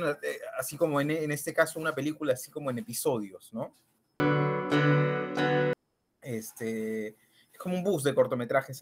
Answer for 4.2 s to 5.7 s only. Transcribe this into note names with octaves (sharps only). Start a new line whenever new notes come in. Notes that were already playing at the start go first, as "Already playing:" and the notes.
Already playing: D3 F#3 B3
D3 F#3 B3
D3 F#3 B3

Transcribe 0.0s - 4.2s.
eh, así como en, en, este caso, una película así como en episodios, ¿no?